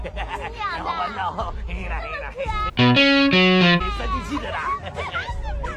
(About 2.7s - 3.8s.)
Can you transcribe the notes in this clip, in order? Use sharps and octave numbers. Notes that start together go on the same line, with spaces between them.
B2
C#4
F#3
F3